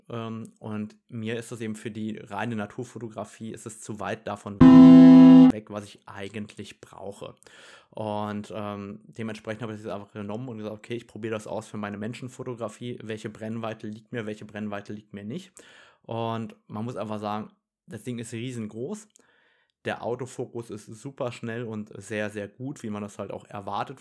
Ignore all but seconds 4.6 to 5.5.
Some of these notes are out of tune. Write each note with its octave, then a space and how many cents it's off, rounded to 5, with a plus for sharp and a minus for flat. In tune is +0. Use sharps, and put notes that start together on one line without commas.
E3 +10 C4 -20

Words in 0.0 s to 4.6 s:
Ähm, und mir ist das eben für die reine Naturfotografie, ist es zu weit davon